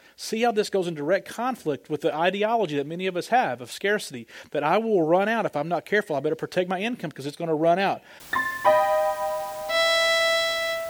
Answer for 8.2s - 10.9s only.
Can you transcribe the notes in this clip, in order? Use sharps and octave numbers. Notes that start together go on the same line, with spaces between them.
C6 A6
D#5 G5 B5
E5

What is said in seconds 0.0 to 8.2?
See how this goes in direct conflict with the ideology that many of us have of scarcity, that I will run out if I'm not careful. I better protect my income because it's going to run out.